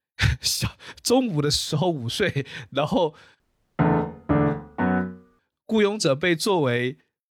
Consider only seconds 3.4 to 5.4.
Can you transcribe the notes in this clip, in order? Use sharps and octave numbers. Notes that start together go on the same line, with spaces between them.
F#1 E2 D3 A3
E1 D2 D3 A3 D4
F#2 F#3 B3 F#4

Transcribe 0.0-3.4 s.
小中午的时候午睡，然后